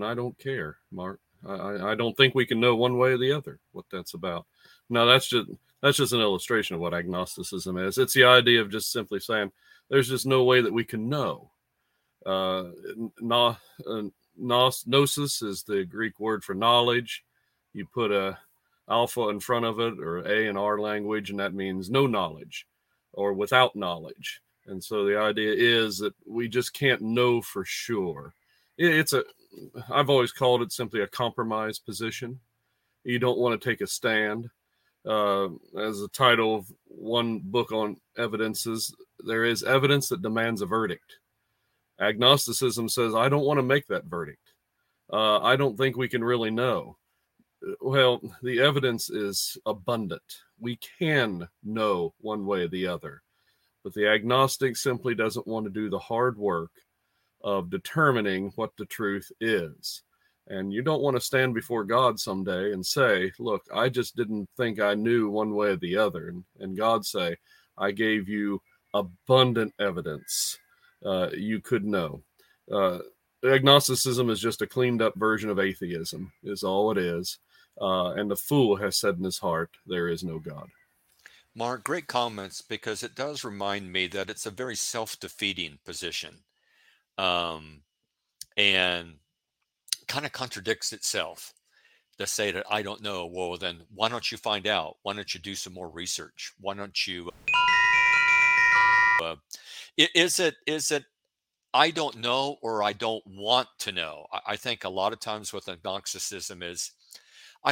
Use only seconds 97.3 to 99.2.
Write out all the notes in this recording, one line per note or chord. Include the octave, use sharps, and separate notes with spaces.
D#7
B5 F6 F7
B6
A#6
B6
D7
B5 F6 D#7
D7
B6
A#6
B5 D6 F6 B6
A#6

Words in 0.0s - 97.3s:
and I don't care, Mark. I, I don't think we can know one way or the other what that's about. Now that's just that's just an illustration of what agnosticism is. It's the idea of just simply saying there's just no way that we can know. Uh, no, uh, gnosis is the Greek word for knowledge. You put a alpha in front of it or a in our language, and that means no knowledge or without knowledge. And so the idea is that we just can't know for sure. It's a, I've always called it simply a compromise position. You don't want to take a stand. Uh, as the title of one book on evidences, there is evidence that demands a verdict. Agnosticism says, I don't want to make that verdict. Uh, I don't think we can really know. Well, the evidence is abundant. We can know one way or the other. But the agnostic simply doesn't want to do the hard work of determining what the truth is. And you don't want to stand before God someday and say, Look, I just didn't think I knew one way or the other. And, and God say, I gave you abundant evidence uh, you could know. Uh, agnosticism is just a cleaned up version of atheism, is all it is. Uh, and the fool has said in his heart, There is no God. Mark, great comments because it does remind me that it's a very self defeating position um, and kind of contradicts itself to say that I don't know. Well, then why don't you find out? Why don't you do some more research? Why don't you?